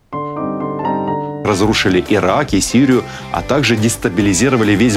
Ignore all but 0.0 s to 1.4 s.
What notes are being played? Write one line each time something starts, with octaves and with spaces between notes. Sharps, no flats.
D3 C6
G3 C4 D#4 D6
D3 C6
A5
G3 C4 D#4 A#5
D3 A#5